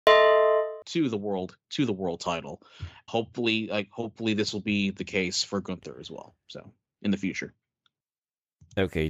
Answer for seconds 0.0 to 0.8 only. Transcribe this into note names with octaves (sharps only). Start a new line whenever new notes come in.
A4 D#5 E5 C6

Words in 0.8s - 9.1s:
to the world to the world title. Hopefully, like hopefully, this will be the case for Gunther as well. So in the future. Okay,